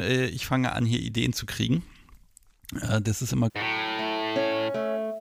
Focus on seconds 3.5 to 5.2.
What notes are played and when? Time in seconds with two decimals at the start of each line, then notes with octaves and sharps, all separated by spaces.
3.56 G#2
3.60 A2 F#3
3.99 A3
4.36 C#4
4.74 A3